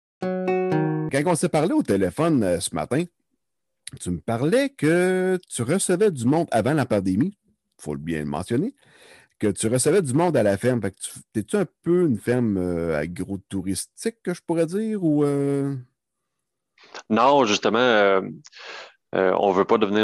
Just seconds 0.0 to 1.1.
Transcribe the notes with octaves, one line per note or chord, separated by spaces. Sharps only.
F#3
F#4
D#3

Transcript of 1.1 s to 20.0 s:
quand on s'est parlé au téléphone ce matin, tu me parlais que tu recevais du monde avant la pandémie, il faut bien le mentionner, que tu recevais du monde à la ferme. T'es-tu un peu une ferme agro-touristique, que je pourrais dire, ou... Non, justement, euh, euh, on ne veut pas devenir